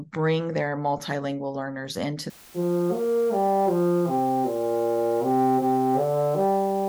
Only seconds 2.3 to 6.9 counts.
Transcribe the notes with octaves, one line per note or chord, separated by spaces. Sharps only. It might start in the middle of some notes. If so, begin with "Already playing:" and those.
F3
A#3
G3
F3
C3
A#2
C3
C3
D3
G3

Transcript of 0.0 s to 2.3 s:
bring their multilingual learners into